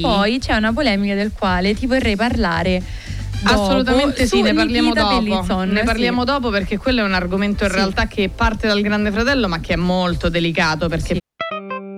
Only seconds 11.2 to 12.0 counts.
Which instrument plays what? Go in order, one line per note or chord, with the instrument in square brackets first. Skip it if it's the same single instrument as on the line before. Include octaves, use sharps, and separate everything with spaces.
[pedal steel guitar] E5
G3 D#5
C5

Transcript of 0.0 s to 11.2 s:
poi c'è una polemica del quale ti vorrei parlare. Dopo, Assolutamente sì, ne parliamo dopo. Ne sì. parliamo dopo perché quello è un argomento in Sì. realtà che parte dal Grande Fratello, ma che è molto delicato perché Sì.